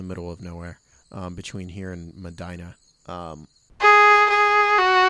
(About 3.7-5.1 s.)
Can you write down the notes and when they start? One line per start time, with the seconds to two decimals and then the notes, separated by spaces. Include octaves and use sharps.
3.81 G#4
4.30 G#4
4.79 F#4